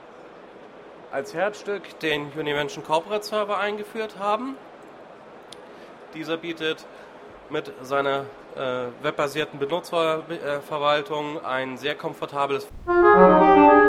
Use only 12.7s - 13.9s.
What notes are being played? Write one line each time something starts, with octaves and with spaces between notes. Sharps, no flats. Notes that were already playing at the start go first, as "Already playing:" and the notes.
F4
G#4
F#3
D#4
G4
D4
G#4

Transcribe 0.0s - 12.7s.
als Herzstück den Univention Corporate Server eingeführt haben. Dieser bietet mit seiner äh, webbasierten Benutzerverwaltung ein sehr komfortables